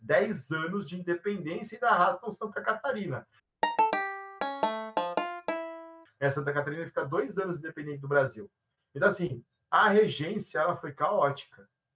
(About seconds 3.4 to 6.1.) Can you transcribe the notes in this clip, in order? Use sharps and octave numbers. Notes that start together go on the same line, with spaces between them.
A#5
A4
G4
C#4
A3
F3
F4
E4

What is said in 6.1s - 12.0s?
É, Santa Catarina fica dois anos independente do Brasil. Então, assim, a regência ela foi caótica.